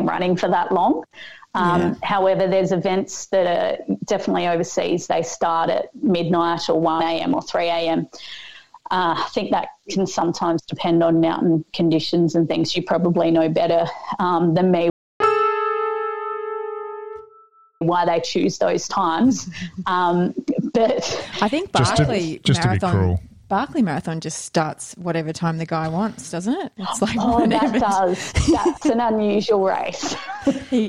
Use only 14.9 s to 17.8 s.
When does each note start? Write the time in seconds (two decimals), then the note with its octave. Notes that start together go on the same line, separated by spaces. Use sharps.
15.20 G#4 A4 E6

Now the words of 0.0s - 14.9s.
running for that long? Um, yeah. However, there's events that are definitely overseas. They start at midnight or 1 a.m. or 3 a.m. Uh, I think that can sometimes depend on mountain conditions and things. You probably know better um, than me